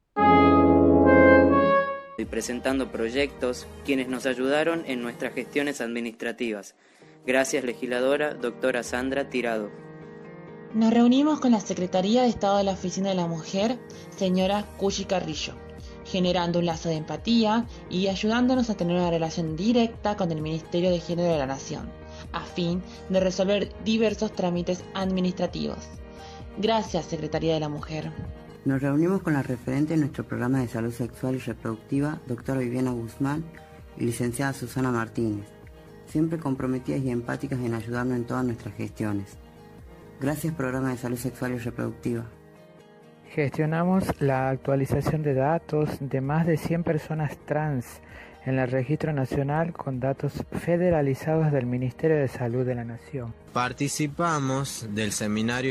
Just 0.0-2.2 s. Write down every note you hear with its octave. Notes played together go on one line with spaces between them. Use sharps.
F2 E3 G#3 C#4 G#4
C5
C#5